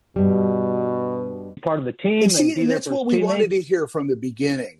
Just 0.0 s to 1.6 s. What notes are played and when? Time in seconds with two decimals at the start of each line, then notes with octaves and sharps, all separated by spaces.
0.16 G2 B2 G3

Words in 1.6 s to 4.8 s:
part of the team. And see, and that's what we teammates. wanted to hear from the beginning.